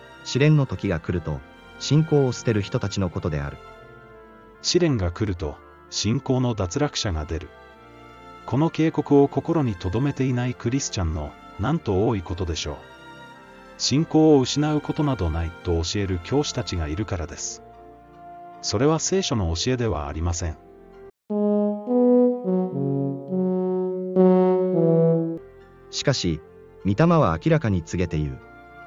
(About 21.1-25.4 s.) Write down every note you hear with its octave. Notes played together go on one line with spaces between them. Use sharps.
G#3
B3
F#3
C#3
F#3
F#3
E3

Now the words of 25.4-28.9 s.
しかし、御霊は明らかに告げて言う。